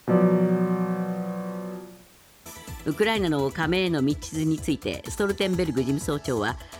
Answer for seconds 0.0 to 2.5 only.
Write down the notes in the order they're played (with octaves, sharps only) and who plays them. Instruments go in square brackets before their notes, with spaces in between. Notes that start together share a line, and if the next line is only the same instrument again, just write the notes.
[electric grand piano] B2 F3 F#3 D5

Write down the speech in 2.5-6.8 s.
ウクライナの加盟への道筋についてストルテンベルグ事務総長は